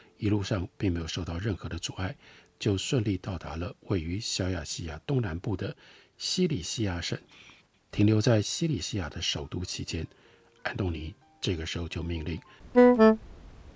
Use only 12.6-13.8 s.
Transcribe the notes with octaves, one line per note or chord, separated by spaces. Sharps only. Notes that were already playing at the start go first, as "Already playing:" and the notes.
B3
A3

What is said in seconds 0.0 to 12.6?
一路上并没有受到任何的阻碍，就顺利到达了位于小亚细亚东南部的西里西亚省。停留在西里西亚的首都期间，安东尼这个时候就命令